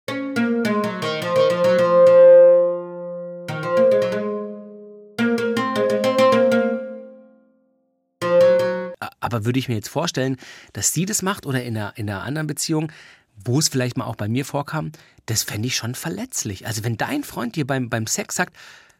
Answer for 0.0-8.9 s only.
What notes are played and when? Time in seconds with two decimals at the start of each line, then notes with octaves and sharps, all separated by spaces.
0.08 C#4
0.36 A#3
0.65 G#3
0.84 F#3
1.02 D#3
1.22 F3
1.36 D#3
1.50 F3
1.64 F#3
1.79 F3
2.07 F3
3.48 D#3
3.63 F3
3.77 A#3
3.91 G#3
4.02 F#3
4.12 G#3
5.18 A#3
5.38 A#3
5.57 C4
5.76 G#3
5.90 G#3
6.04 C4
6.18 C4
6.32 A#3
6.52 A#3
8.22 F3
8.41 F#3
8.59 F#3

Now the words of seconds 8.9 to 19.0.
aber würde ich mir jetzt vorstellen, dass sie das macht oder in einer, in einer anderen Beziehung, wo es vielleicht mal auch bei mir vorkam, das fände ich schon verletzlich. Also wenn dein Freund dir beim, beim Sex sagt,